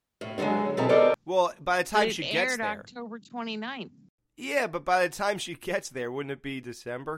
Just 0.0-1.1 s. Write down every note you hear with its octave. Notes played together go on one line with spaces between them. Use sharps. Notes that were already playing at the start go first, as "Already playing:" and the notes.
A2
D3 D#3 F3 F#3 G#3
B2 C4 E4 G#4 A4 A#5
A4 A#4 C5 D5 D#5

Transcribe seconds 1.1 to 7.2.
Well, by the time it she aired gets there. October 29th. Yeah, but by the time she gets there, wouldn't it be December?